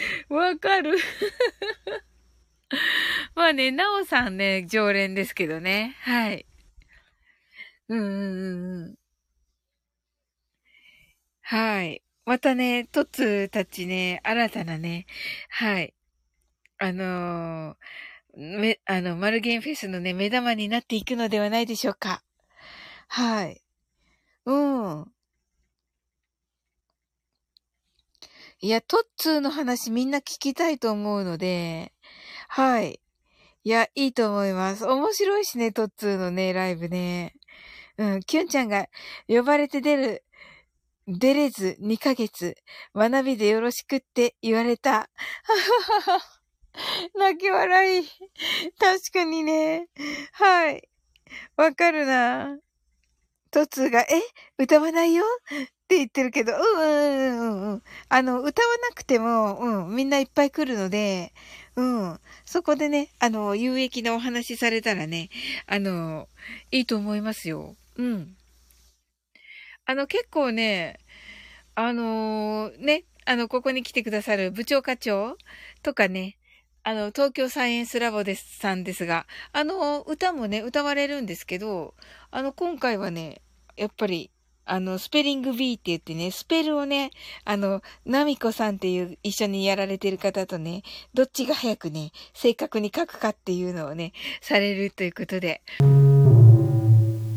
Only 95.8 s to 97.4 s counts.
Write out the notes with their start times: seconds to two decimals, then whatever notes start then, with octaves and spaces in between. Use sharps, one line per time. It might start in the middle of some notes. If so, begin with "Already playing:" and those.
Already playing: C#3
96.25 C3
96.31 A2
96.35 A#2
96.45 A2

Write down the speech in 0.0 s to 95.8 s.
わかる。まあね、なおさんね、常連ですけどね。はい。うんうんうんうん。はい。またね、トッツたちね、新たなね、はい。あのー、め、あの、マルゲンフェスのね、目玉になっていくのではないでしょうか。はい。うん。いや、トッツーの話みんな聞きたいと思うので、はい。いや、いいと思います。面白いしね、トッツーのね、ライブね。うん、キュンちゃんが呼ばれて出る 出れず2ヶ月、学びでよろしくって言われた。泣き笑い。確かにね。はい。わかるな。トツが、え？歌わないよ？って言ってるけど、うんうんうんうん。あの、歌わなくても、うん、みんないっぱい来るので、うん。そこでね、あの、有益なお話されたらね、あの、いいと思いますよ。うん。あの、結構ね、あのー、ね、あの、ここに来てくださる部長課長とかね、あの、東京サイエンスラボです、さんですが、あの、歌もね、歌われるんですけど、あの、今回はね、やっぱり、あの、スペリング B って言ってね、スペルをね、あの、ナミコさんっていう一緒にやられてる方とね、どっちが早くね、正確に書くかっていうのをね、されるということで、